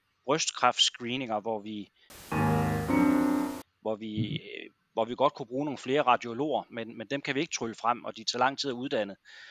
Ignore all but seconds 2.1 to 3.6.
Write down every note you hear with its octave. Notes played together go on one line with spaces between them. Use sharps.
G#1 D#2 A#4 G#5 C#6 D#7
F#2 F3 C4 D4 A#5 C#7